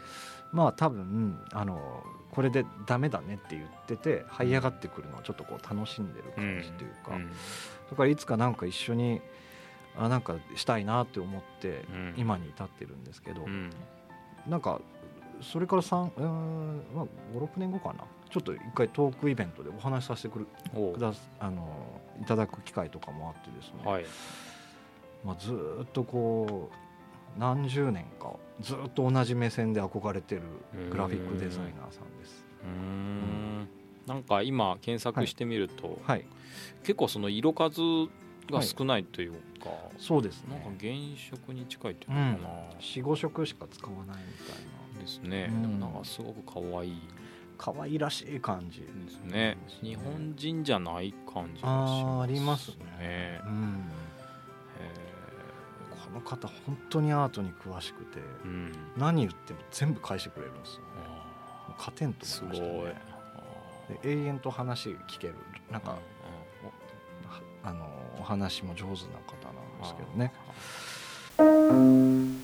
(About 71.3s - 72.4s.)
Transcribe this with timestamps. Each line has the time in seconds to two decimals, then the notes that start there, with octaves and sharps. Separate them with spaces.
71.39 D#4
71.69 C3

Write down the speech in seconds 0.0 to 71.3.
まあ多分あのこれでダメだねって言ってて這い上がってくるのをちょっとこう楽しんでるい感じというか、ん。だからいつかなんか一緒にあなんかしたいなって思ってうん。今に至ってるんですけど、うん。なんか それから3うーん、まあ、56年後かな。ちょっと一回トークイベントでお話しさせてくるおくだあのいただく機会とかもあってですね、はい。まあ、ずーっとこう何十年かずーっと同じ目線で憧れてるグラフィックデザイナーさんです。うーん。なんか今検索してみると、はい、結構その色数が少ないというか、そうですなんかね原色に近いっていうのかな、45色しか使わないみたいな。ですね、うん。でもなんかすごく可愛い。可愛らしい感じ。ですね。うん日本人じゃない感じがしあますーありますね。ねうん。へこの方本当にアートに詳しくてーうん。何言っても全部返してくれるんですよ。あもう勝てんと思ごいいましたね。で永遠と話聞ける。なんか、あのお話も上手な方なんですけどね。